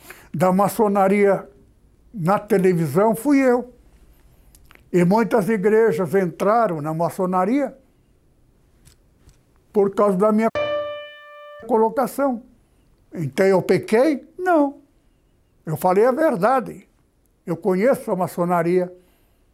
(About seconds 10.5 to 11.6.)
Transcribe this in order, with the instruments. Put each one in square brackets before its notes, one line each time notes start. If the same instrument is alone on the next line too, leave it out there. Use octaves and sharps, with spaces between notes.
[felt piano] D5